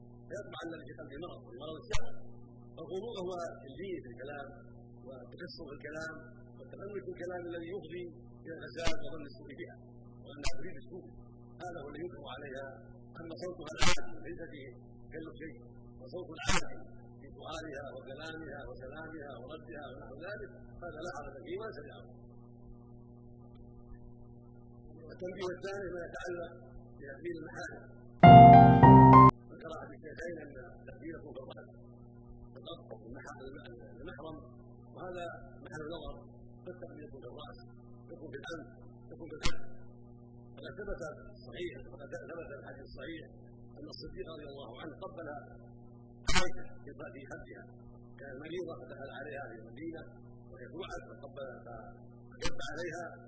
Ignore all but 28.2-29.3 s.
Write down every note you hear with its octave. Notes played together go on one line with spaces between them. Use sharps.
C2 A#2 F3 F5
G5
C2 C3 G3 A#5
C6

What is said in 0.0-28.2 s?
فيطبع الذي في قلبه مرض مرض السبب. فالخضوع هو الجيد في الكلام والتكسر في الكلام والتأمل في الكلام الذي يفضي إلى الفساد وظن السوء بها. وانها تريد السوء هذا هو الذي ينكر عليها. اما صوتها العادي ليس فيه تكلف شيء. وصوت العادي في سؤالها وكلامها وسلامها وردها ونحو ذلك هذا لا حرج فيه ما سمعه. التنبيه الثاني ما يتعلق بتكبير المحارم.